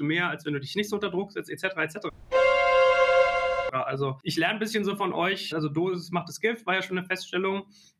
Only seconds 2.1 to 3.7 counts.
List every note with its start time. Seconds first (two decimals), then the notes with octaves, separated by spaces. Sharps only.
2.33 C5 C#5 F5